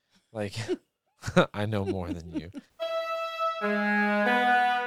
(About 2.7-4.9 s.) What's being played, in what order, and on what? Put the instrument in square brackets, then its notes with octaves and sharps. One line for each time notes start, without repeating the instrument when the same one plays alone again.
[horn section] E5
G#3
B3